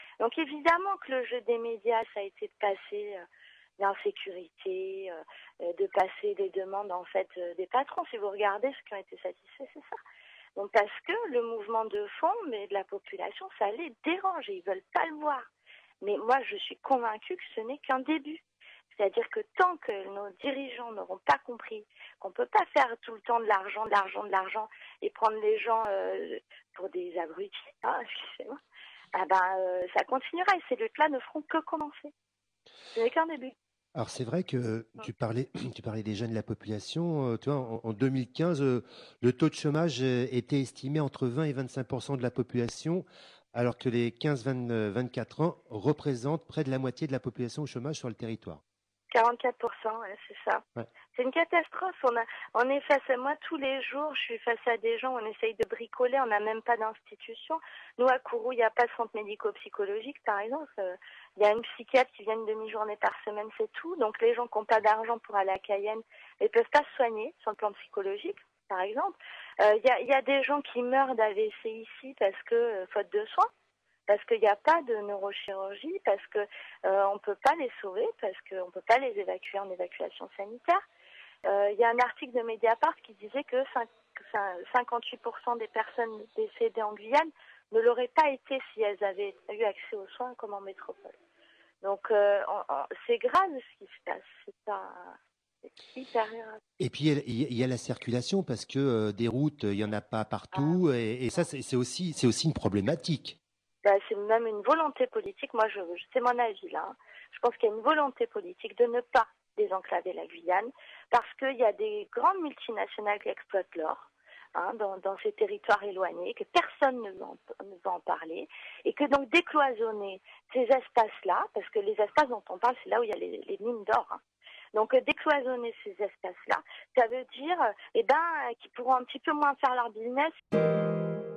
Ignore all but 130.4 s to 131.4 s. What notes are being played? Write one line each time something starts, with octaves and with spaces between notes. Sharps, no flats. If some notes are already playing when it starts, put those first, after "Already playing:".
E3 G#3 F4 G4 A#4 C5